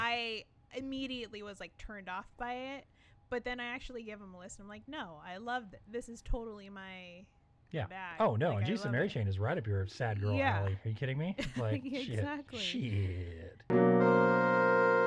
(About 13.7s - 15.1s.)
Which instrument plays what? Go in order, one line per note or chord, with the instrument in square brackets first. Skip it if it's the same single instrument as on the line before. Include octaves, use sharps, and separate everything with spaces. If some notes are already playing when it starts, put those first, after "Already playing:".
Already playing: [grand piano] B2 F#3 A#3 D4
[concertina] A#4 C5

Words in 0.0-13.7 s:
I immediately was like turned off by it. But then I actually gave them a listen. I'm like, no, I love th- this. Is totally my Yeah. bag. Oh no, Like, and Jesus Mary it. Chain is right up your sad girl Yeah. alley. Are you kidding me? Like Exactly. shit.